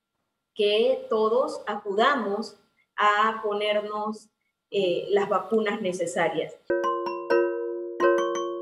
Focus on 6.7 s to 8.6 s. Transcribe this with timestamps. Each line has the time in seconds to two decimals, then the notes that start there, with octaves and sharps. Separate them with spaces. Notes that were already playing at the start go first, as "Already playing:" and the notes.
Already playing: F4 A#4 C#5
6.84 C6
7.06 B5
7.30 F4 A#4 C#5 B5
8.00 F4 A#4 C#5 C6
8.18 C#6
8.35 C#6